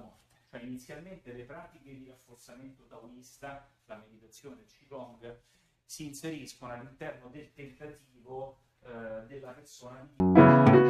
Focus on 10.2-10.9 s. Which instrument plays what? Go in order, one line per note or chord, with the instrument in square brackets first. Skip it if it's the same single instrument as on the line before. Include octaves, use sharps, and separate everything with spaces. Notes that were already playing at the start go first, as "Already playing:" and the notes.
Already playing: [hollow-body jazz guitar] F#2
[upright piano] C#3 E3 B3 E4
[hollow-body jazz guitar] A2
[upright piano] B3 F#4